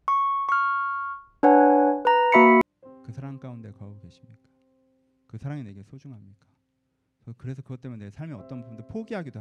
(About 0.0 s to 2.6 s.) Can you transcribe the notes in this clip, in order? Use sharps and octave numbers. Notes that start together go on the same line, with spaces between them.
C#6
C#6 F6
D4 B4 C#5 F#5 G#5
B4 A#5
A#3 F#4 E5 B5 B6 C#7